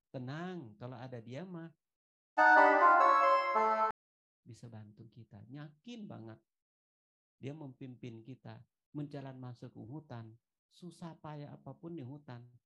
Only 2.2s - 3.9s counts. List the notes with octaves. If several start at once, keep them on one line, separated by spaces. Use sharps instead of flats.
D#4 F#5 A5
D4 G4 B5
F4
C#5 E6
C6
A3 A4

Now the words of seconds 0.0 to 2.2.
tenang kalau ada dia mah